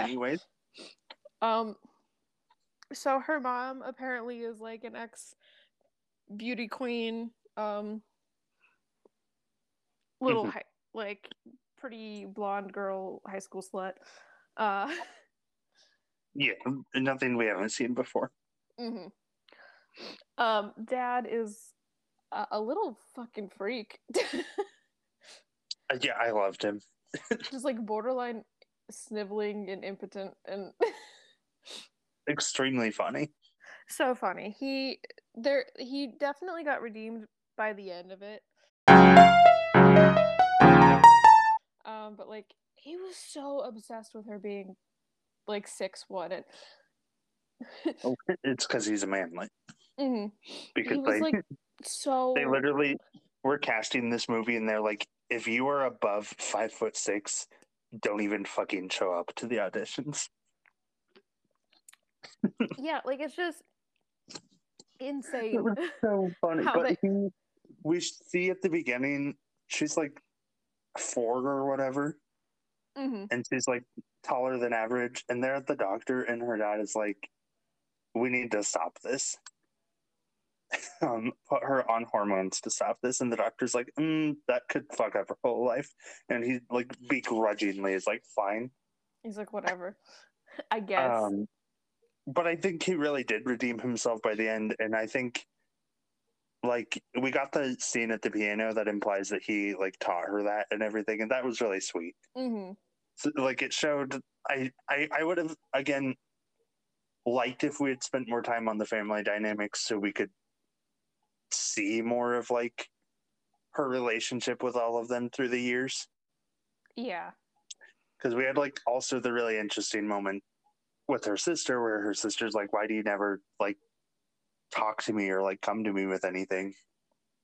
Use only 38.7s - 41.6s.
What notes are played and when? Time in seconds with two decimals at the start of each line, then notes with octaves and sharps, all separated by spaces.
38.88 C#2 C#3 F#3 G5
39.17 F5
39.46 E5
39.74 C#2 C#3 F#3
39.96 D#5
40.17 E5
40.39 F#5
40.60 D#2 C#3 F3 G5
40.82 A#5
41.04 A#5
41.24 A5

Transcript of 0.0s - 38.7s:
anyways. Um so her mom apparently is like an ex beauty queen um little Mhm. hi- like pretty blonde girl high school slut uh Yeah, nothing we haven't seen before. mhm. um dad is a, a little fucking freak Uh, yeah, I loved him. just like borderline sniveling and impotent and Extremely funny. so funny. He there he definitely got redeemed by the end of it.